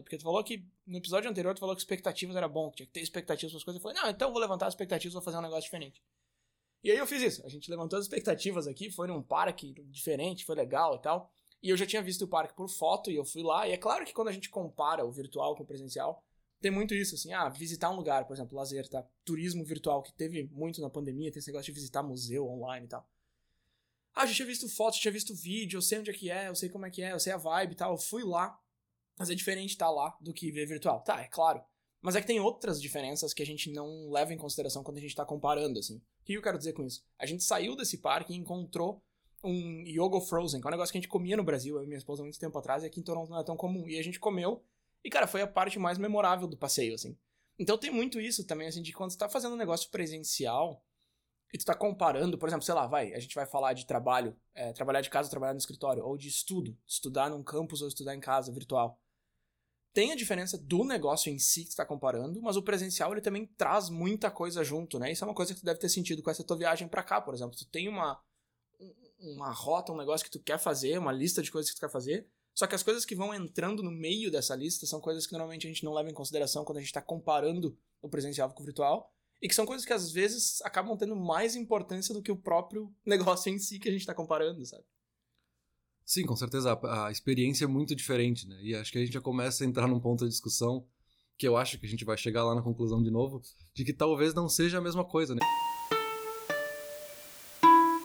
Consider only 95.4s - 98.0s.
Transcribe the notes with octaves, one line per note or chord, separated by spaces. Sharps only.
A#5
A4
D5
E4